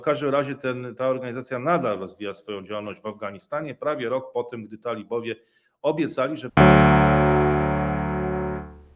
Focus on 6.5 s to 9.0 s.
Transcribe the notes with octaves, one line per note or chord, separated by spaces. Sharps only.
D2 F#3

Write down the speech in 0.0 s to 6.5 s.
każdym razie ten, ta organizacja nadal rozwija swoją działalność w Afganistanie, prawie rok po tym, gdy talibowie obiecali, że